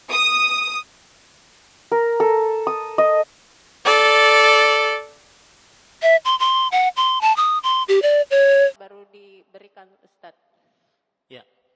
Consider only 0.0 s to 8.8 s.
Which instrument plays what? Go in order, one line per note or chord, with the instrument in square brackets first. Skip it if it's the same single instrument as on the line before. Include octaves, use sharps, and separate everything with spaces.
[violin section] D#6
[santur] A#4
A4
D#6
D#5
[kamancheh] A4 D5
[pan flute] E5
C6
C6
F#5
C6
A5
D#6
C6
G4
D5
C#5